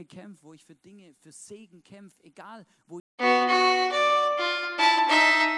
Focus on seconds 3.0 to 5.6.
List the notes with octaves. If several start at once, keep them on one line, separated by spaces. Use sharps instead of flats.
B3 F#4
F#4
D5
F4
E4 A5
D#4 E5